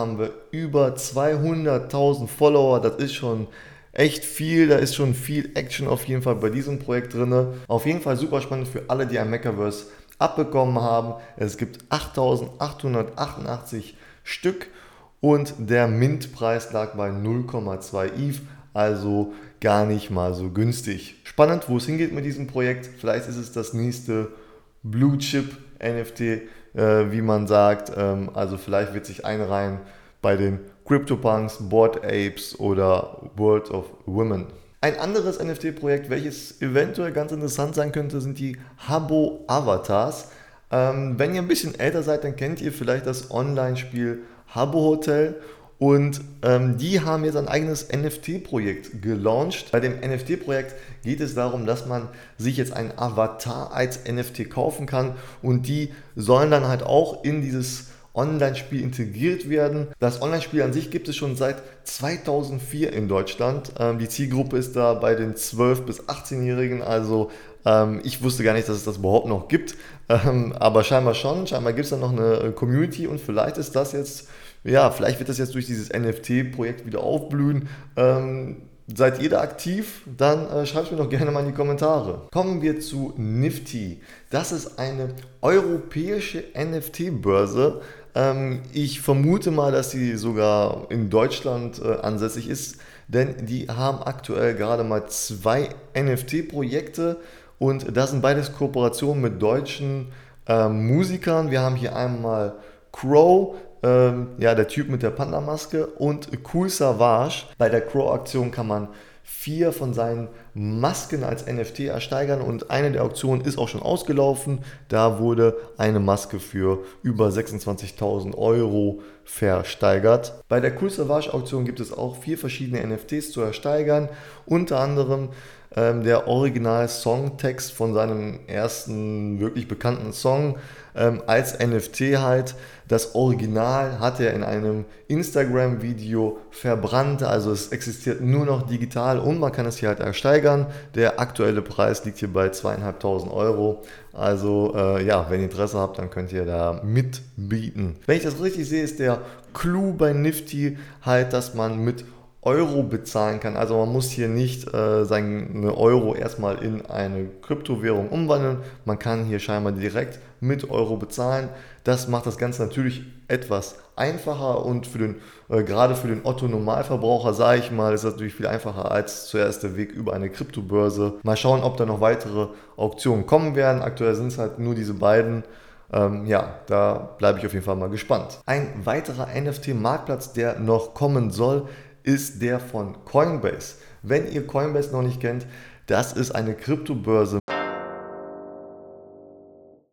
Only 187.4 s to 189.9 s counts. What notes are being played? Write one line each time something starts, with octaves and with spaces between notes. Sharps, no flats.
G1 D#2 D3 F#3 C4 F5